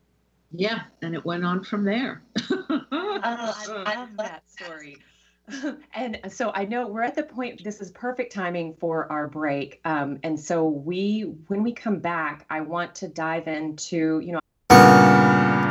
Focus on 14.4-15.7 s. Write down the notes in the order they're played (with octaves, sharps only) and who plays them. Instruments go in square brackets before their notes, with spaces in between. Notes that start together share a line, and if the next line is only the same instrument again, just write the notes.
[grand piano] G2 A#2 C#3 [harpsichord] B3 C#6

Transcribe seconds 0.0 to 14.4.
yeah, and it went on from there. oh, I love that story. and so I know we're at the point, this is perfect timing for our break. Um, and so we, when we come back, I want to dive into, you know,